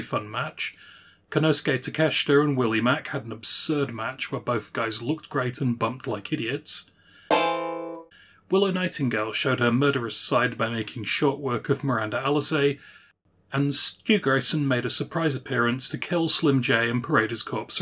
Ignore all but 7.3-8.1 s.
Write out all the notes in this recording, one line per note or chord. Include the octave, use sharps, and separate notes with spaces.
E3 G#4 A4 C5 F5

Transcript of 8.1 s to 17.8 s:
Willow Nightingale showed her murderous side by making short work of Miranda Alizé, and Stu Grayson made a surprise appearance to kill Slim J and parade his corpse